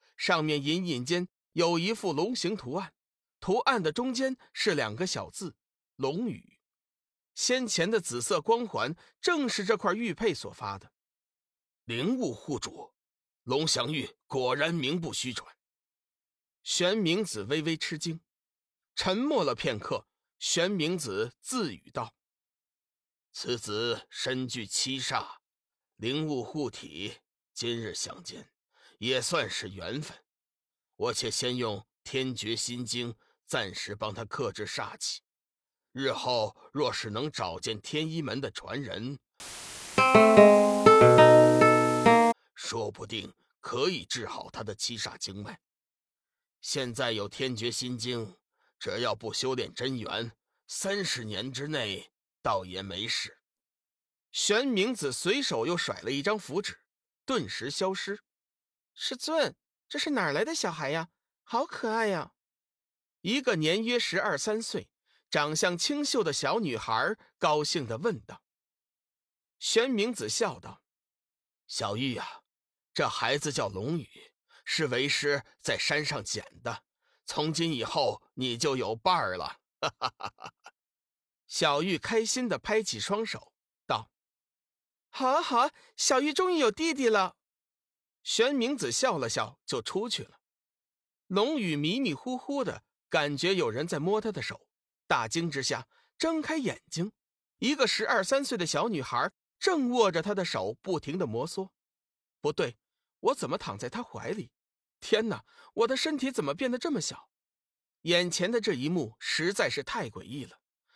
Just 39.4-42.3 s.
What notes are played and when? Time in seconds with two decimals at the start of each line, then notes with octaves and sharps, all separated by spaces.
39.98 C4
40.15 A3
40.37 G#3
40.86 A4
41.01 B2
41.18 D#4
41.61 A4
42.06 A#3